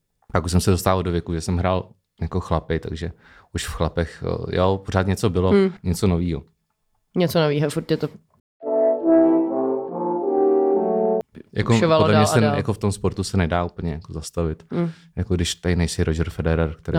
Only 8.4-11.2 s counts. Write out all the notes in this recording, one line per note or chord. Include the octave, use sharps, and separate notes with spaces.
B2 D4 A4 E5
F2 A2 C3 E3 E4
A2 C3
D#2 F3
A#3 C#4 D#4 F#4 G4
F#3 G#3 A3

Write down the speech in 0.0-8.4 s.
Pak už jsem se dostával do věku, že jsem hrál jako chlapy, takže už v chlapech, uh, jo, pořád něco bylo, hmm. něco nového. Něco nového, furt je to